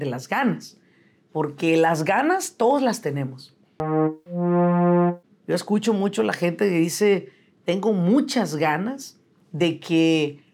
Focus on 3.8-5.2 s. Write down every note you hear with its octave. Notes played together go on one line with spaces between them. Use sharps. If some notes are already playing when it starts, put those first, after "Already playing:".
Already playing: D#3
F3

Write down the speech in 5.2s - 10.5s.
Yo escucho mucho la gente que dice, tengo muchas ganas de que